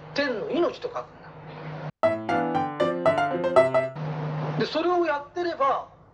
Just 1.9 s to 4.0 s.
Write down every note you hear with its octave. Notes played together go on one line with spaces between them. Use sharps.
A2 E5
E3 B3 D4 F5
D3 G5
F3 C4 D5
D3 E5
F5
F3 C4
C5
C3 E5
E5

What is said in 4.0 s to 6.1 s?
でそれをやってれば